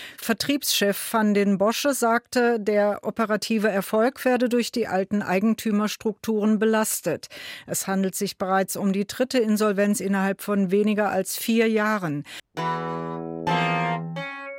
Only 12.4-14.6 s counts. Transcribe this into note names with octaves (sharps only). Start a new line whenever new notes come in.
E2 E3 F#4 B4
E3 F3 A#3 C4 A5
C#4